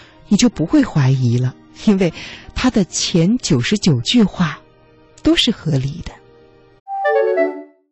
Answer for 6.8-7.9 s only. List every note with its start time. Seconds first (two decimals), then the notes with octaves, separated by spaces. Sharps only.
6.88 G5
7.05 A4 D5
7.15 C#5
7.21 F#4
7.26 C#5
7.37 D4 E5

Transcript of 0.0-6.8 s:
你就不会怀疑了，因为他的前九十九句话都是合理的。